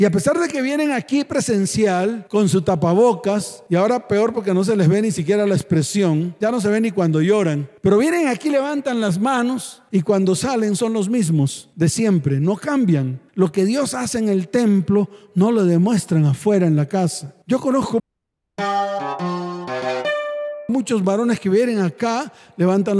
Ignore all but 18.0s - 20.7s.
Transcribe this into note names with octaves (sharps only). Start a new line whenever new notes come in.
G3
C#3
F3
B2
B2
D5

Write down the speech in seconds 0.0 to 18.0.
Y a pesar de que vienen aquí presencial con su tapabocas, y ahora peor porque no se les ve ni siquiera la expresión, ya no se ve ni cuando lloran, pero vienen aquí, levantan las manos y cuando salen son los mismos de siempre, no cambian. Lo que Dios hace en el templo no lo demuestran afuera en la casa. Yo conozco